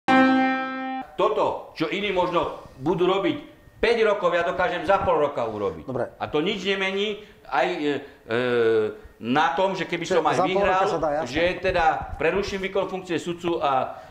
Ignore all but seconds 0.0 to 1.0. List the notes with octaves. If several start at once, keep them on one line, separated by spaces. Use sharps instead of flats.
C4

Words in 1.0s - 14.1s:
toto, čo iní možno budú robiť 5 rokov, ja dokážem za pol roka urobiť. Dobre. A to nič nemení aj e, e, na tom, že keby som aj vyhral, dá, že teda preruším výkon funkcie sudcu a